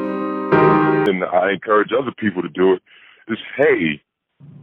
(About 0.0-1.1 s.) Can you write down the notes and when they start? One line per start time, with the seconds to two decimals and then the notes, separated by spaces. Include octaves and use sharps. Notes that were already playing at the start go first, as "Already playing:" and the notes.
Already playing: G3 C4 D#4
0.52 D#3 G#3 D#4 G4 A#4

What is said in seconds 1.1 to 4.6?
and I encourage other people to do it, is hey,